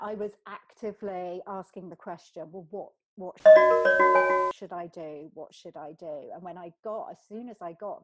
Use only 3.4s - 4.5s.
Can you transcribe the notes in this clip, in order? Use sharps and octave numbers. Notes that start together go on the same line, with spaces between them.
D#5
F#4 D5
A#4
C#5 D5
F#4
C#5 G#5
F#4